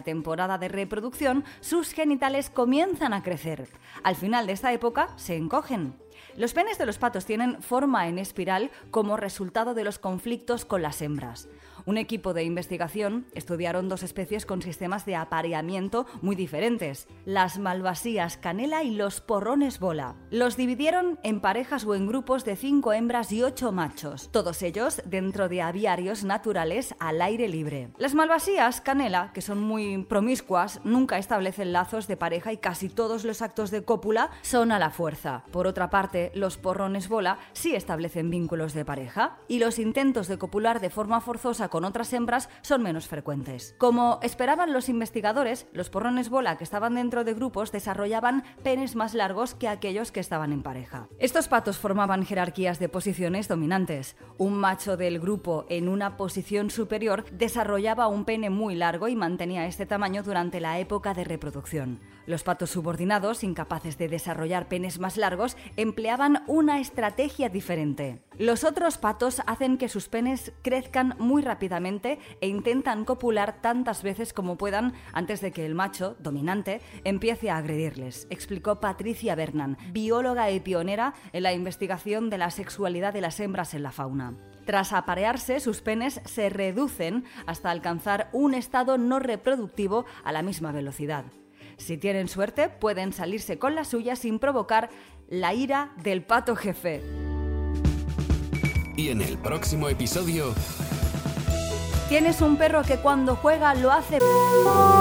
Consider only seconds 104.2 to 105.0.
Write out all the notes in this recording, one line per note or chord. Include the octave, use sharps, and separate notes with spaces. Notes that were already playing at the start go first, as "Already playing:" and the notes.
Already playing: B2 F#3 B4
F#2 C#3 G3 G4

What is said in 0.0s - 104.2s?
temporada de reproducción, sus genitales comienzan a crecer. Al final de esta época se encogen. Los penes de los patos tienen forma en espiral como resultado de los conflictos con las hembras. Un equipo de investigación estudiaron dos especies con sistemas de apareamiento muy diferentes, las malvasías canela y los porrones bola. Los dividieron en parejas o en grupos de cinco hembras y ocho machos, todos ellos dentro de aviarios naturales al aire libre. Las malvasías canela, que son muy promiscuas, nunca establecen lazos de pareja y casi todos los actos de cópula son a la fuerza. Por otra parte, los porrones bola sí establecen vínculos de pareja y los intentos de copular de forma forzosa con otras hembras son menos frecuentes. Como esperaban los investigadores, los porrones bola que estaban dentro de grupos desarrollaban penes más largos que aquellos que estaban en pareja. Estos patos formaban jerarquías de posiciones dominantes. Un macho del grupo en una posición superior desarrollaba un pene muy largo y mantenía este tamaño durante la época de reproducción. Los patos subordinados, incapaces de desarrollar penes más largos, empleaban una estrategia diferente. Los otros patos hacen que sus penes crezcan muy rápidamente e intentan copular tantas veces como puedan antes de que el macho, dominante, empiece a agredirles, explicó Patricia Bernan, bióloga y pionera en la investigación de la sexualidad de las hembras en la fauna. Tras aparearse, sus penes se reducen hasta alcanzar un estado no reproductivo a la misma velocidad. Si tienen suerte, pueden salirse con la suya sin provocar la ira del pato jefe. Y en el próximo episodio... ¿Tienes un perro que cuando juega lo hace